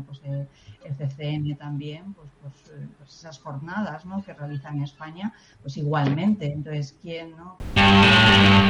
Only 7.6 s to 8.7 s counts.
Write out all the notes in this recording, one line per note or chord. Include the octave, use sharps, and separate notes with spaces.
G2
A2
G2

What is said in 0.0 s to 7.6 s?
pues el CCM también, pues, pues, pues, esas jornadas, ¿no? Que realiza en España, pues igualmente. Entonces, ¿quién, no?